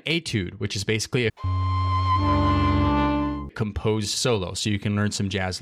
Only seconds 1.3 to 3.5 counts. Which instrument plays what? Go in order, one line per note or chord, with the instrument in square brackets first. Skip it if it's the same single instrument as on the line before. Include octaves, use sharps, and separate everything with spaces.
[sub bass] F#2 [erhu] C6
[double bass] C#2 [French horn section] D4